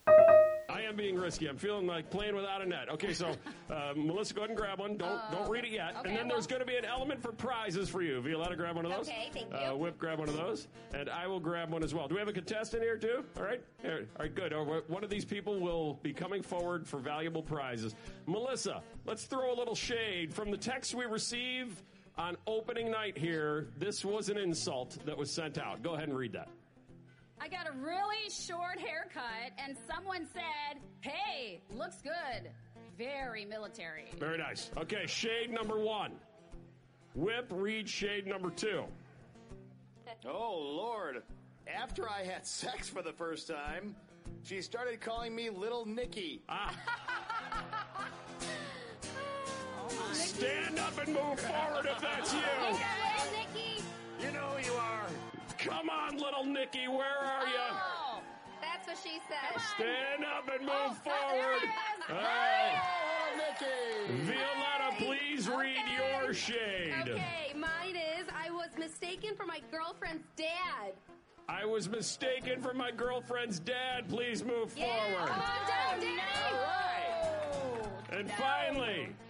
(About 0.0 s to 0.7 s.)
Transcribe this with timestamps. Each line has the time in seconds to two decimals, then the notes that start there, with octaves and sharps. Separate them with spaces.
0.07 D#5
0.18 E5
0.28 D#5